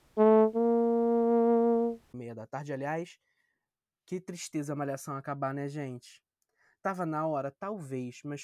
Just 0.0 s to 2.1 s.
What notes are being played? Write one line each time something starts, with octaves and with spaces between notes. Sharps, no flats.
A3
A#3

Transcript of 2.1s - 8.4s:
meia da tarde. Aliás, que tristeza a malhação acabar, né, gente? Tava na hora, talvez, mas